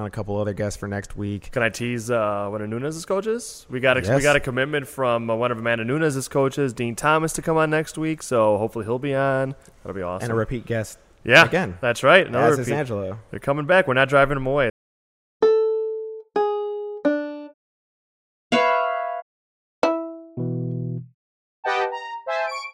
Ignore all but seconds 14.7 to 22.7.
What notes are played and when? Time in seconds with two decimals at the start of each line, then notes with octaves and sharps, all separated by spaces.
15.42 A4
16.36 G#4
17.05 D4
18.52 B4 C#5 E5 F5
19.83 E4
20.37 B2 E3
21.64 G4 B4 D#5 F#5 G5 A5
21.91 A#5
22.26 C5 E5 G#5 A5
22.47 C#6 D7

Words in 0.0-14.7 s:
a couple other guests for next week. Can I tease uh, one of Nunes's coaches? We got a, we got a commitment from uh, one of Amanda Nunes's coaches, Din Thomas, to come on next week. So hopefully he'll be on. That'll be awesome. And a repeat guest yeah, again, That's right. Another as. Angelo. They're coming back. We're not driving them away.